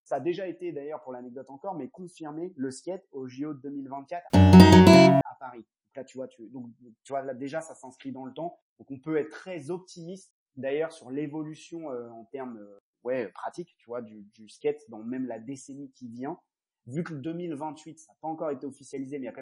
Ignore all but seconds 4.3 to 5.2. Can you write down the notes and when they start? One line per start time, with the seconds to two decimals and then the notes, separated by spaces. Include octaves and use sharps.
4.33 F#2 D4
4.53 F#3
4.60 D#4
4.72 F#3
4.87 E4
4.93 C#3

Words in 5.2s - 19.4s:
à Paris. Donc là, tu vois, tu, donc, tu vois là déjà ça s'inscrit dans le temps. Donc on peut être très optimiste d'ailleurs sur l'évolution euh, en termes euh, ouais pratiques, tu vois, du, du skate dans même la décennie qui vient. Vu que le 2028, ça n'a pas encore été officialisé, mais il y a quand